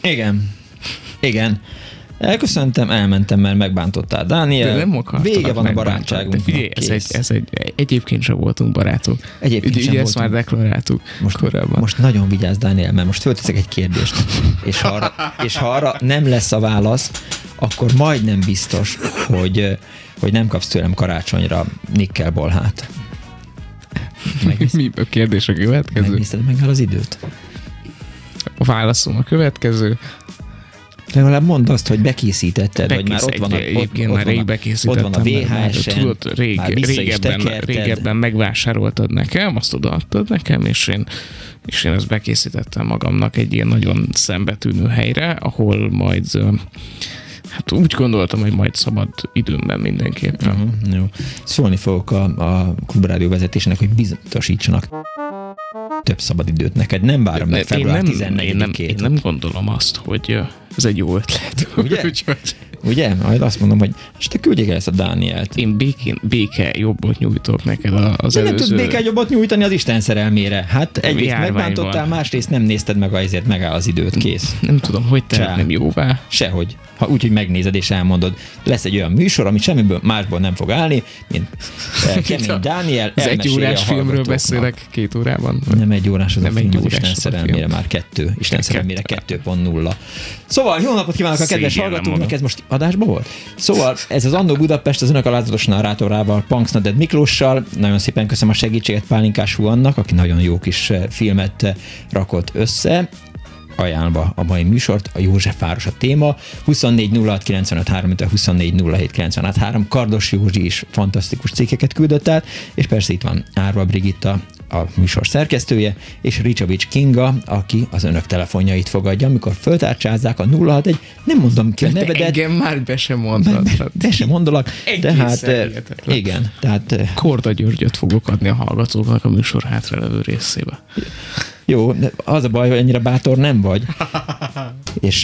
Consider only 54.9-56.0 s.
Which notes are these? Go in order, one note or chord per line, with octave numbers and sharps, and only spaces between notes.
D#3
D#5
D4
G3
D#5
A3
D#4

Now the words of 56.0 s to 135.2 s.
több szabad időt neked. Nem várom meg február 14 én nem, én nem gondolom azt, hogy ez egy jó ötlet. Ugye? Úgyhogy... Ugye? Majd azt mondom, hogy és te küldjék el ezt a Dánielt. Én békén, béke jobbot nyújtok neked az De előző... nem tudsz béke jobbot nyújtani az Isten szerelmére. Hát egyrészt megbántottál, másrészt nem nézted meg, ezért megáll az időt, kész. Nem tudom, hogy te nem jóvá. Sehogy. Ha úgy, hogy megnézed és elmondod, lesz egy olyan műsor, ami semmiből másból nem fog állni, mint eh, Kemény Dániel. Ez egy órás filmről beszélek két órában? Nem egy órás, az nem a film, egy az Isten szerelmére már kettő. Isten szerelmére 2.0. Szóval jó napot kívánok a kedves hallgatóknak, ez most adásban volt? Szóval ez az Annó Budapest az önök alázatos narrátorával, Punks Naded Miklóssal. Nagyon szépen köszönöm a segítséget Pálinkás annak, aki nagyon jó kis eh, filmet eh, rakott össze ajánlva a mai műsort, a József város a téma, 24 06 95 3, 24 07 96 3, Kardos Józsi is fantasztikus cikkeket küldött át, és persze itt van Árva Brigitta, a műsor szerkesztője, és Ricsovics Kinga, aki az önök telefonjait fogadja, amikor föltárcsázzák a 061, nem mondom ki a nevedet. Engem már be sem mondod. Be, sem mondolak. Tehát, eh, igen, tehát... Eh, Korda Györgyöt fogok adni a hallgatóknak a műsor hátralevő részébe. Jó, az a baj, hogy ennyire bátor nem vagy. és